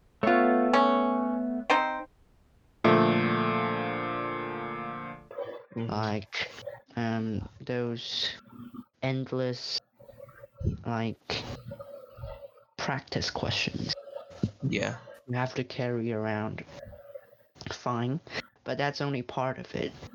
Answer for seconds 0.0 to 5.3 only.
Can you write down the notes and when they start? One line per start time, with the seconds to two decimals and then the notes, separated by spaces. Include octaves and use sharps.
0.23 A3 B3 F4 C#5
0.73 C#4 C#5
1.70 C4 D#4 C5 G5
2.84 A#2 D3 F3 A3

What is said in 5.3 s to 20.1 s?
Mhm. Like, um, those endless like practice questions. Yeah. You have to carry around. Fine, but that's only part of it.